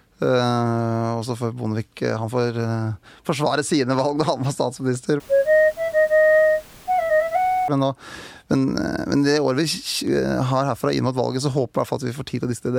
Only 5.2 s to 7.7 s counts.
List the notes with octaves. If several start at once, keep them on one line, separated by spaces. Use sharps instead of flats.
C#5
D#5
E5
D#5
D#5
F#5
E5
D#5
E5
E5
F#5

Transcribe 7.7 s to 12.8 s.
Men, nå, men, uh, men det året vi har herfra inn mot valget, så håper jeg at vi får tid til å diskutere